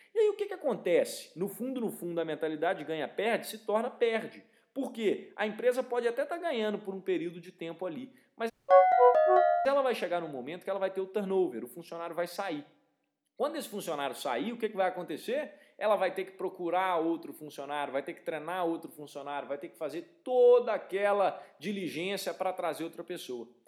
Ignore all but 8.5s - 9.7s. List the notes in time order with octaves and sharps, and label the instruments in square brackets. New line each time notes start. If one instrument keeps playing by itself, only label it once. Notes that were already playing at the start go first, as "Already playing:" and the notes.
[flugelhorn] C#5 [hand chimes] F#5
[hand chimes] F5
[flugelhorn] B4
[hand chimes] D#5
[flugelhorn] F#4
[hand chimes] F5